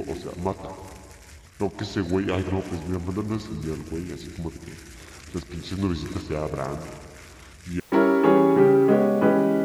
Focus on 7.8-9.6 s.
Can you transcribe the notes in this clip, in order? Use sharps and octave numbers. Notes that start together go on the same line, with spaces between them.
G3 C#4 E4 A#4 C#5
E3 G3 C#4 G#4 C#5
C#3 G3 C#4 G4
G#3 B3 G4 C#5
E3 G#3 C#4 G4 B4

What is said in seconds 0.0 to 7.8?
o sea, mata. No, que ese güey, ay no, pues me mandan una señal, güey, así como que las pinches novicitas se abran. Y